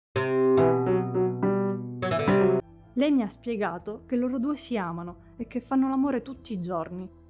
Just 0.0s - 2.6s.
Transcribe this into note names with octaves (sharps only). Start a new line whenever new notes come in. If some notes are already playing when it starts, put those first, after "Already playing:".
C3
B2 E3
F#3
F#3
G3
F#3
E3
D3
C3 G3
F#3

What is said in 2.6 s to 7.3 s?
Lei mi ha spiegato che loro due si amano e che fanno l'amore tutti i giorni.